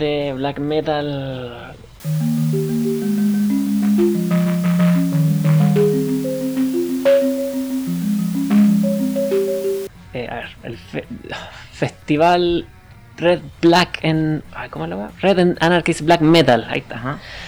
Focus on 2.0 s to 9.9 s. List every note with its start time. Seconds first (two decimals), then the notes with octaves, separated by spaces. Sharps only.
2.04 D#3
2.21 A#3
2.37 D#3
2.53 G4
2.69 A#3
2.85 G4
3.02 G#3
3.18 G#3
3.34 G#3
3.50 C#4
3.66 G#3
3.82 G#3
3.98 F4
4.15 F3
4.31 F3
4.46 F3
4.64 F3
4.79 F3
4.95 C#4
5.12 D#3
5.28 G3
5.44 D#3
5.60 G3
5.76 G#4
5.93 C4
6.08 C4
6.24 C5
6.41 C4
6.57 C4
6.74 F4
6.89 C4
7.05 C#5
7.22 C4
7.38 C#5
7.53 C4
7.70 C4
7.87 F3
8.02 G#3
8.19 F3
8.35 C#4
8.50 G#3
8.67 F3
8.83 C#5
8.99 C4
9.16 C#5
9.31 G4
9.48 C#5
9.64 G4